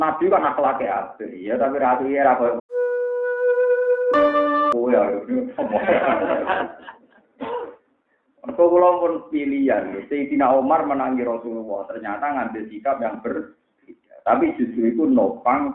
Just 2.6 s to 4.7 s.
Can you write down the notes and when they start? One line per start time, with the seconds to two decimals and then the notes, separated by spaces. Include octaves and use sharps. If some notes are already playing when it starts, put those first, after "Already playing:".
2.71 B4
4.13 D4 D5